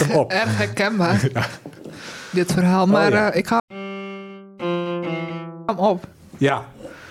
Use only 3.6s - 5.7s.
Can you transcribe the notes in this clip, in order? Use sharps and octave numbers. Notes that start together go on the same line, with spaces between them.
G3
F3
E3